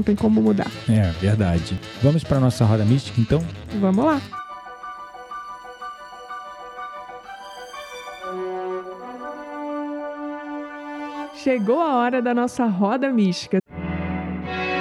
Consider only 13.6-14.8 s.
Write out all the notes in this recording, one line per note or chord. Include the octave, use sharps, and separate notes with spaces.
E2 D3 F#3 B3
D3 F#3 C#4 F#4 B4